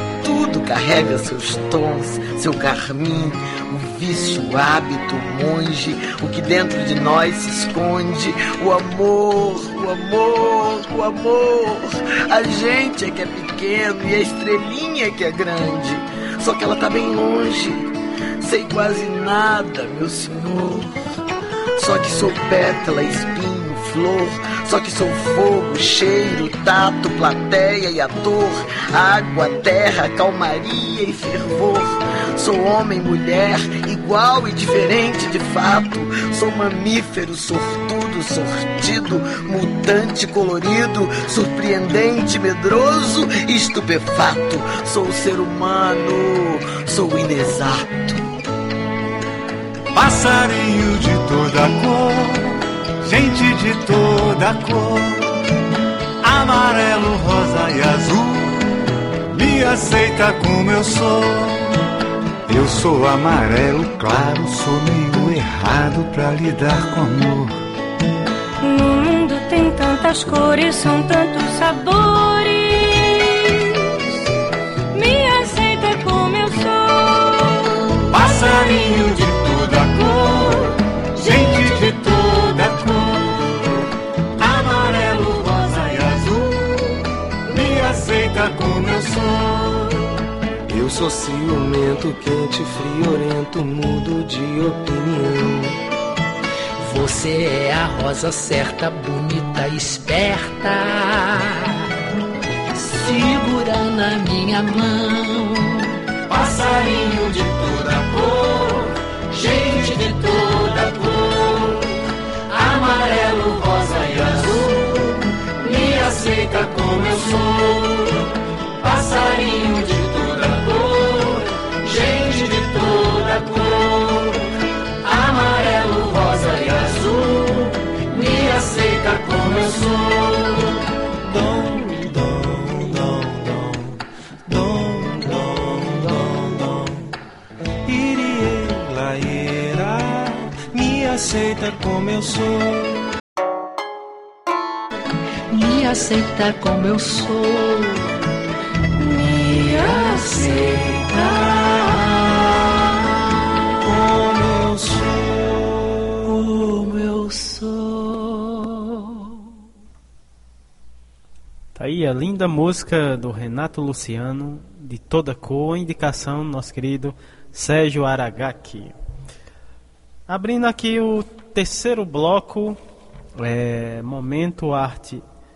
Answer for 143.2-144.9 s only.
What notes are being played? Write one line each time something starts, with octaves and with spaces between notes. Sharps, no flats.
D#3 F#3 G3
G#4 C6
A3 E4 F4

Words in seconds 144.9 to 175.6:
Me aceita como eu sou. Me aceita a linda música do Renato Luciano, de toda cor, indicação do nosso querido Sérgio Aragaki. Abrindo aqui o terceiro bloco, é, Momento Arte,